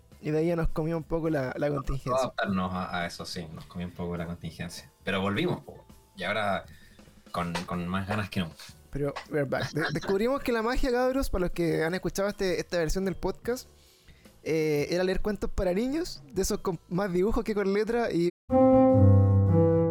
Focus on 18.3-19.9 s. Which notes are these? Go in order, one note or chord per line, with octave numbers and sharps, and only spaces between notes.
C4
G2
E3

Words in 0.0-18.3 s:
Y de ahí ya nos comió un poco la, la Vamos a contingencia. adaptarnos a, a eso, sí. Nos comió un poco la contingencia. Pero volvimos, po. Y ahora con, con más ganas que nunca. Pero, we're back. De- descubrimos que la magia, cabros, para los que han escuchado este- esta versión del podcast, eh, era leer cuentos para niños, de esos con más dibujos que con letra, y,